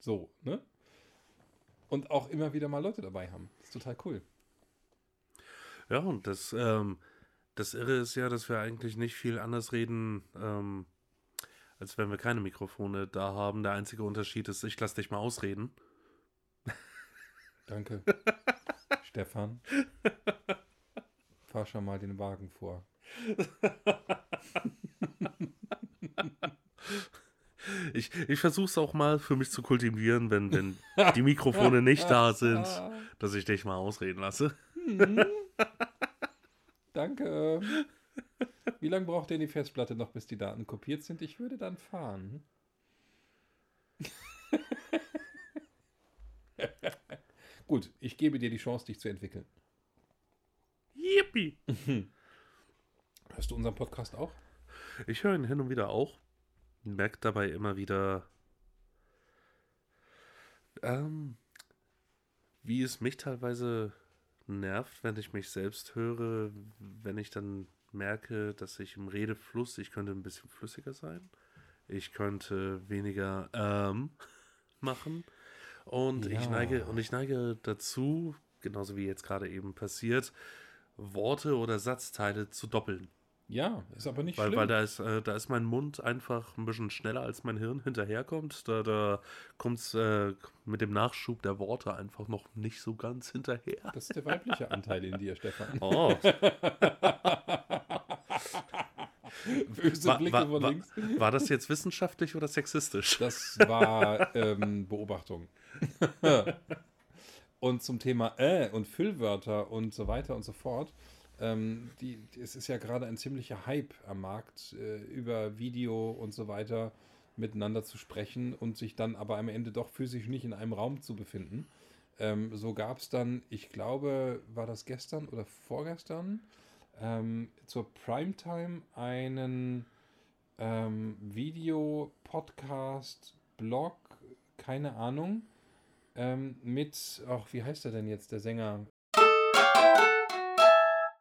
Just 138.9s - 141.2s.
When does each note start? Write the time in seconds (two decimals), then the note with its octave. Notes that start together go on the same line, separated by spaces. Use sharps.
139.14 A4 D#5
139.54 C#5 F5 G5 D6
139.75 E4 C5 G5
139.95 A4 F#5
140.29 F#4
140.58 E5 G#5 A5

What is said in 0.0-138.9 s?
So, ne? Und auch immer wieder mal Leute dabei haben. Das ist total cool. Ja, und das, ähm, das Irre ist ja, dass wir eigentlich nicht viel anders reden, ähm, als wenn wir keine Mikrofone da haben. Der einzige Unterschied ist, ich lasse dich mal ausreden. Danke. Stefan. Fahr schon mal den Wagen vor. Ich, ich versuche es auch mal für mich zu kultivieren, wenn, wenn die Mikrofone nicht da sind, dass ich dich mal ausreden lasse. Danke. Wie lange braucht denn die Festplatte noch, bis die Daten kopiert sind? Ich würde dann fahren. Gut, ich gebe dir die Chance, dich zu entwickeln. Yippie! Hörst du unseren Podcast auch? Ich höre ihn hin und wieder auch. Merke dabei immer wieder, ähm, wie es mich teilweise nervt, wenn ich mich selbst höre, wenn ich dann merke, dass ich im Redefluss, ich könnte ein bisschen flüssiger sein. Ich könnte weniger ähm machen. Und Ja. ich neige, und ich neige dazu, genauso wie jetzt gerade eben passiert, Worte oder Satzteile zu doppeln. Ja, ist aber nicht Weil, schlimm. weil da ist, äh, da ist mein Mund einfach ein bisschen schneller, als mein Hirn hinterherkommt. Da, da kommt es äh, mit dem Nachschub der Worte einfach noch nicht so ganz hinterher. das ist der weibliche Anteil in dir, Stefan. Oh, Böse war, Blicke war, von war, links. war das jetzt wissenschaftlich oder sexistisch? Das war ähm, Beobachtung. und zum Thema äh und Füllwörter und so weiter und so fort. Ähm, die, es ist ja gerade ein ziemlicher Hype am Markt, äh, über Video und so weiter miteinander zu sprechen und sich dann aber am Ende doch physisch nicht in einem Raum zu befinden. Ähm, so gab es dann, ich glaube, war das gestern oder vorgestern, ähm, zur Primetime einen ähm, Video, Podcast, Blog, keine Ahnung, ähm, mit, ach, wie heißt er denn jetzt, der Sänger?